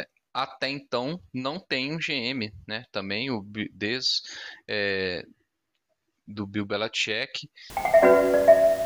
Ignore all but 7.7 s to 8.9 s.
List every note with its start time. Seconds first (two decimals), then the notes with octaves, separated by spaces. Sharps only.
7.77 G5
7.85 F#5
7.94 E5
8.02 C#4 F#4 B4 D5
8.34 D5
8.48 E5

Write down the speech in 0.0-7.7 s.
até então não tem um GM, né? Também o des é, do Bill Belichick,